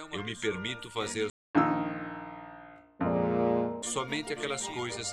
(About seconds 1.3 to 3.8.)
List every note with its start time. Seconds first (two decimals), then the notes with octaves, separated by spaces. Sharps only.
1.55 A#1 D#3 E6
3.01 F2 A#2 G#3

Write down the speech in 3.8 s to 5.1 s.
somente aquelas coisas